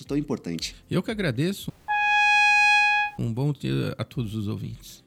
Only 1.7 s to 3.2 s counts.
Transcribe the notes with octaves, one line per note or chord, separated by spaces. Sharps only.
G#5